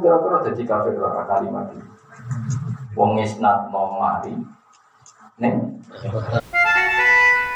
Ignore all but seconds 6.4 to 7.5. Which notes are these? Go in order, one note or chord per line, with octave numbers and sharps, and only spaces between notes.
F5
A5
F#4
A5
B4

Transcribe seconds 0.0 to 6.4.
kira-kira jadi kafir lah kalimat ini. Wong isnad mau mari, neng.